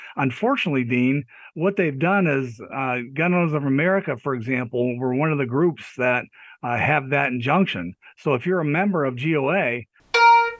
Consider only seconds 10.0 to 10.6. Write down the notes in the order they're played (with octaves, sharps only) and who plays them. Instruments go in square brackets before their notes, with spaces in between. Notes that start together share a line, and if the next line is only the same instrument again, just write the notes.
[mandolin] A#4